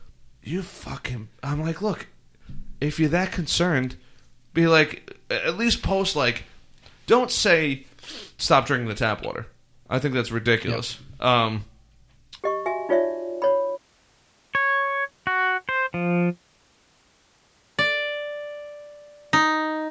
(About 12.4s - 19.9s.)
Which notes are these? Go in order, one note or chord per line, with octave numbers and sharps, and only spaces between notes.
G4 D#5 C#6
F#4 E5 G#5
D#4 F4 C#5 D5 E5
C#5 B5
C#5
F#4
C5
F3
D5
D#4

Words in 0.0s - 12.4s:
you fucking. I'm like, look, if you're that concerned, be like, at least post like, don't say stop drinking the tap water. I think that's ridiculous. Um,